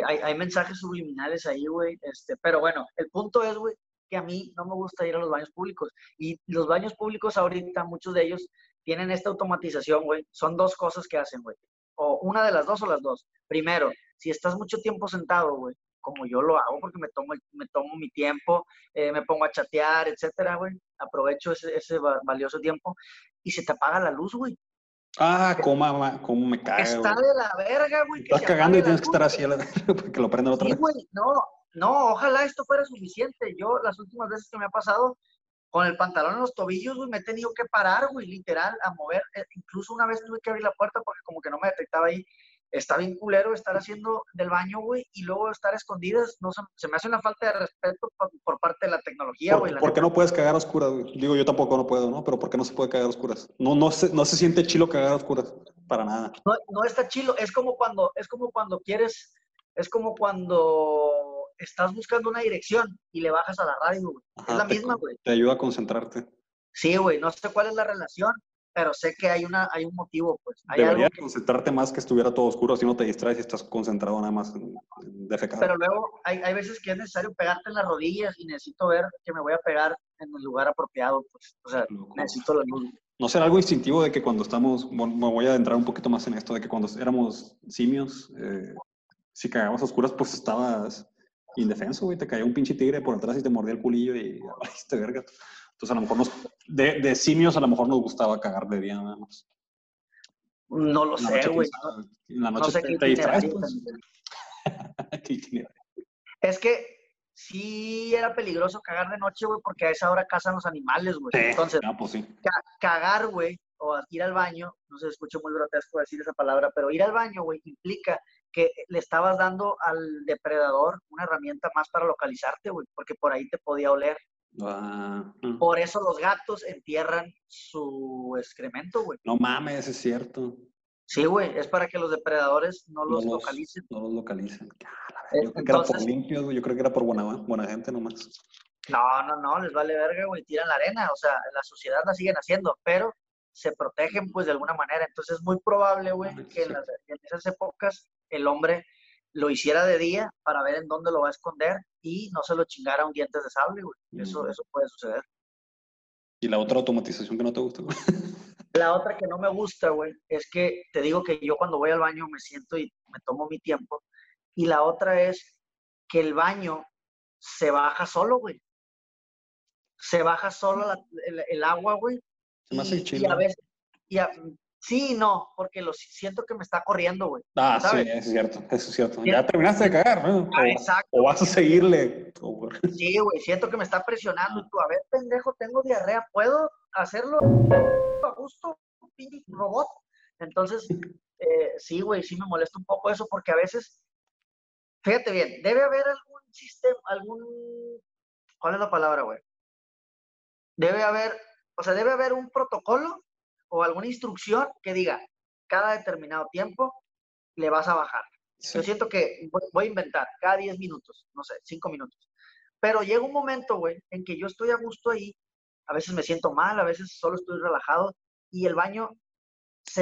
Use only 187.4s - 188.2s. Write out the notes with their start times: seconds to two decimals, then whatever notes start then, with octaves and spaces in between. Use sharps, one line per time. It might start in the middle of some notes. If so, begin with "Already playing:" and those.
187.41 C2 A#2 G3 C#5
187.71 C#5
187.74 C5